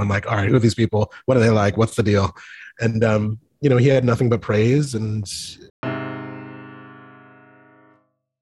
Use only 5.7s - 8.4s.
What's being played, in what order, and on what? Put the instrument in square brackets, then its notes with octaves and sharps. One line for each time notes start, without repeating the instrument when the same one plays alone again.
[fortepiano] G#2 C3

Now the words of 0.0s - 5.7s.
I'm like, all right, who are these people? What are they like? What's the deal? And, um, you know, he had nothing but praise and,